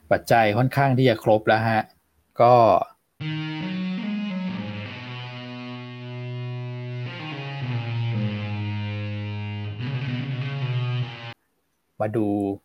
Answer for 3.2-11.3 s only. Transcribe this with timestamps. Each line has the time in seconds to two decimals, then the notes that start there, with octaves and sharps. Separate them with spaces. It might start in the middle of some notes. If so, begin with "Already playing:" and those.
3.21 D#3
3.62 F#3
3.98 A#3
4.03 G#3
4.30 F#3
4.49 A#2
4.58 G#2
4.85 B2
7.07 F3
7.20 D#3
7.32 C#3
7.61 B2
7.73 A#2
8.15 G#2
9.80 B2
9.87 C#3
9.94 B2
10.01 C#3
10.08 B2
10.21 C#3
10.31 B2
10.41 C#3
10.62 B2
11.03 A#2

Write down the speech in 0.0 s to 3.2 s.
ปัจจัยค่อนข้างที่จะครบแล้วฮะก็